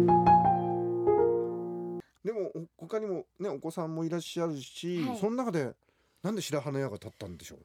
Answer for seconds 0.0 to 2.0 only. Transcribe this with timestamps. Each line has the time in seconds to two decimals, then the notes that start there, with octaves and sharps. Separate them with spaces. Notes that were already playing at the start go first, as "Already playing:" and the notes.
Already playing: A#2 F3
0.08 G#5
0.26 G#5
0.45 G5
1.07 G#4
1.18 A#4